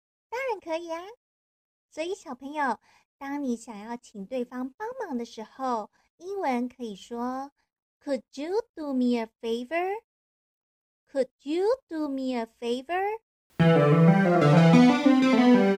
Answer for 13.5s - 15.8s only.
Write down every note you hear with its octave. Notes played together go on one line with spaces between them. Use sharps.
E3
D3
E3
G3
F3
E3
D3
F3
E3
B3
D4
C4
C4
A3
B3
G3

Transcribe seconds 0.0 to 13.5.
当然可以啊。”所以小朋友。当你想要请对方帮忙的时候，英文可以说 “Could you do me a favor? Could you do me a favor?”